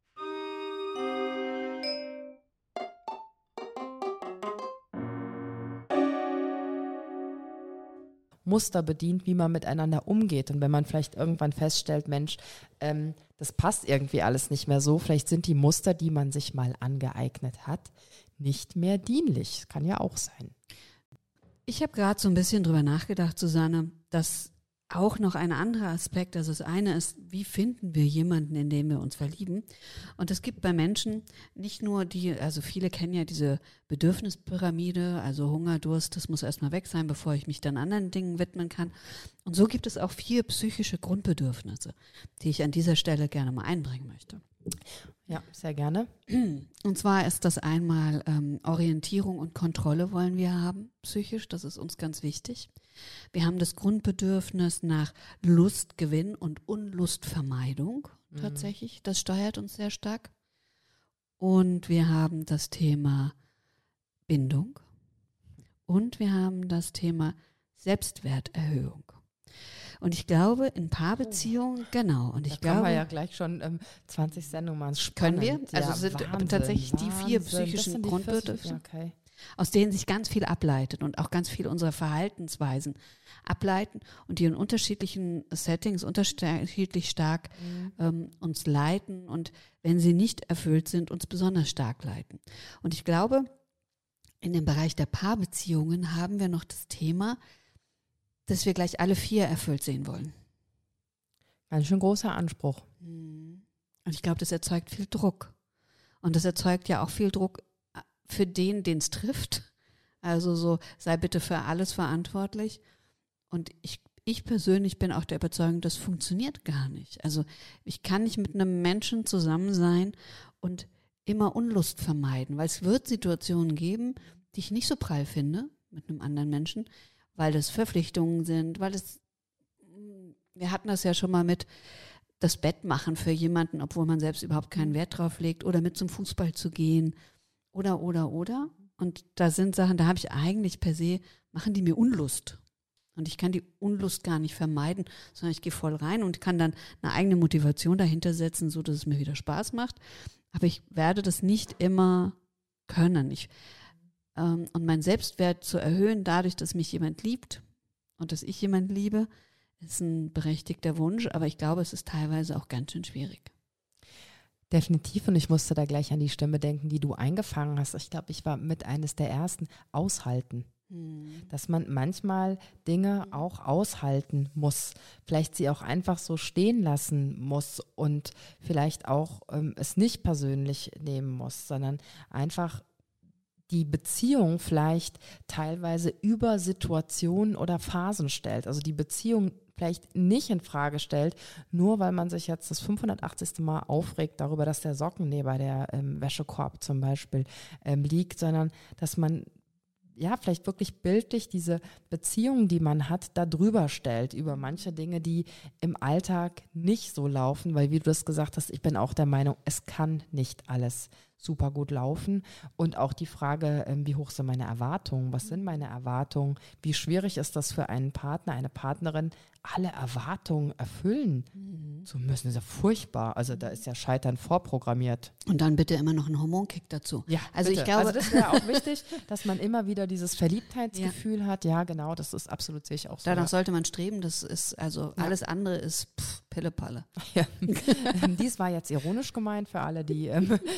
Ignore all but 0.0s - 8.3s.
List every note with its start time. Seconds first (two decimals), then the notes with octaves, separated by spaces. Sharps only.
0.18 D#4 G4 D#6
0.96 C4 D#4 F#5
1.83 D5
2.76 F5
3.08 A5
3.57 A#4
3.76 C4
4.02 G4
4.22 F#3
4.43 G#3
4.59 C5
4.93 F#2 A#2
5.90 C#4 D#4 F#4 D5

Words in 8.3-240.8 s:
Muster bedient, wie man miteinander umgeht. Und wenn man vielleicht irgendwann feststellt, Mensch, ähm, das passt irgendwie alles nicht mehr so, vielleicht sind die Muster, die man sich mal angeeignet hat, nicht mehr dienlich. Kann ja auch sein. Ich habe gerade so ein bisschen drüber nachgedacht, Susanne, dass auch noch ein anderer Aspekt. Also das eine ist, wie finden wir jemanden, in dem wir uns verlieben? Und es gibt bei Menschen nicht nur die, also viele kennen ja diese Bedürfnispyramide, also Hunger, Durst, das muss erstmal weg sein, bevor ich mich dann anderen Dingen widmen kann. Und so gibt es auch vier psychische Grundbedürfnisse, die ich an dieser Stelle gerne mal einbringen möchte. Ja, sehr gerne. Und zwar ist das einmal ähm, Orientierung und Kontrolle wollen wir haben, psychisch, das ist uns ganz wichtig. Wir haben das Grundbedürfnis nach Lustgewinn und Unlustvermeidung mhm. tatsächlich, das steuert uns sehr stark. Und wir haben das Thema Bindung und wir haben das Thema Selbstwerterhöhung. Und ich glaube, in Paarbeziehungen, genau. Und ich da glaube. Können wir ja gleich schon ähm, 20 Sendungen machen. Können wir? Also ja, sind Wahnsinn, tatsächlich Wahnsinn. die vier psychischen Grundbedürfnisse, okay. aus denen sich ganz viel ableitet und auch ganz viel unserer Verhaltensweisen ableiten und die in unterschiedlichen Settings unterschiedlich stark mhm. ähm, uns leiten und wenn sie nicht erfüllt sind, uns besonders stark leiten. Und ich glaube, in dem Bereich der Paarbeziehungen haben wir noch das Thema, dass wir gleich alle vier erfüllt sehen wollen. Ganz schön großer Anspruch. Mhm. Und ich glaube, das erzeugt viel Druck. Und das erzeugt ja auch viel Druck äh, für den, den es trifft. Also so, sei bitte für alles verantwortlich. Und ich, ich persönlich bin auch der Überzeugung, das funktioniert gar nicht. Also ich kann nicht mit einem Menschen zusammen sein und immer Unlust vermeiden, weil es wird Situationen geben, die ich nicht so prall finde mit einem anderen Menschen, weil das Verpflichtungen sind, weil es, wir hatten das ja schon mal mit das Bett machen für jemanden, obwohl man selbst überhaupt keinen Wert drauf legt, oder mit zum Fußball zu gehen, oder, oder, oder. Und da sind Sachen, da habe ich eigentlich per se, machen die mir Unlust. Und ich kann die Unlust gar nicht vermeiden, sondern ich gehe voll rein und kann dann eine eigene Motivation dahinter setzen, so dass es mir wieder Spaß macht. Aber ich werde das nicht immer können. Ich ähm, und mein Selbstwert zu erhöhen, dadurch, dass mich jemand liebt und dass ich jemand liebe, ist ein berechtigter Wunsch, aber ich glaube, es ist teilweise auch ganz schön schwierig. Definitiv und ich musste da gleich an die Stimme denken, die du eingefangen hast. Ich glaube, ich war mit eines der ersten aushalten. Hm. Dass man manchmal Dinge auch aushalten muss, vielleicht sie auch einfach so stehen lassen muss und vielleicht auch ähm, es nicht persönlich nehmen muss, sondern einfach die Beziehung vielleicht teilweise über Situationen oder Phasen stellt. Also die Beziehung vielleicht nicht in Frage stellt, nur weil man sich jetzt das 580. Mal aufregt darüber, dass der Socken neben der ähm, Wäschekorb zum Beispiel ähm, liegt, sondern dass man ja, vielleicht wirklich bildlich diese Beziehung, die man hat, da drüber stellt, über manche Dinge, die im Alltag nicht so laufen, weil wie du das gesagt hast, ich bin auch der Meinung, es kann nicht alles super gut laufen. Und auch die Frage, ähm, wie hoch sind meine Erwartungen? Was sind meine Erwartungen? Wie schwierig ist das für einen Partner, eine Partnerin, alle Erwartungen erfüllen mhm. zu müssen? Das ist ja furchtbar. Also da ist ja Scheitern vorprogrammiert. Und dann bitte immer noch ein Hormonkick dazu. Ja, also bitte. ich glaube, also das wäre auch wichtig, dass man immer wieder dieses Verliebtheitsgefühl ja. hat. Ja, genau, das ist absolut sehe ich auch so. Danach sollte man streben. Das ist also ja. alles andere ist pff, Pillepalle. Ja. Dies war jetzt ironisch gemeint für alle, die ähm,